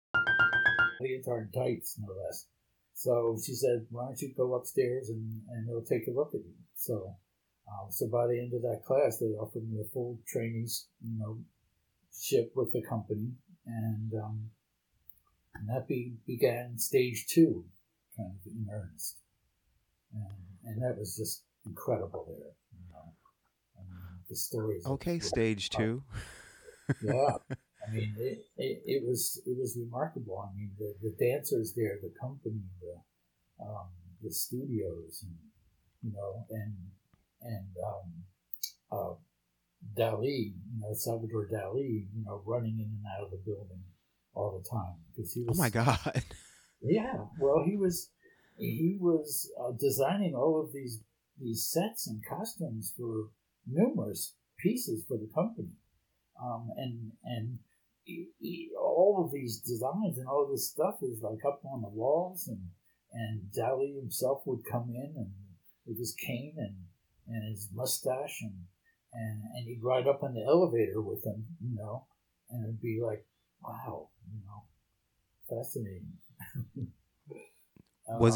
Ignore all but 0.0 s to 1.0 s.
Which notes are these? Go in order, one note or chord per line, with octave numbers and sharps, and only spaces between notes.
F6
G6
F6
G6
G#6
F6